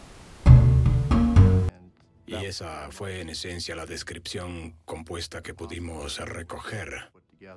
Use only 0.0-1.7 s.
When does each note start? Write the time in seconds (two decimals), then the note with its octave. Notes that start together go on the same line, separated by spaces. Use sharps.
0.46 D2 B2
0.86 D3
1.11 A#3 C#4
1.36 F#2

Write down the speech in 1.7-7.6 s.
Y esa fue en esencia la descripción compuesta que pudimos recoger.